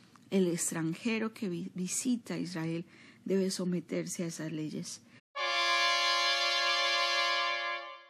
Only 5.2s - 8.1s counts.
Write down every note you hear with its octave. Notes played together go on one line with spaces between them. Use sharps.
F4 C#5 D5 G#5 C6 D6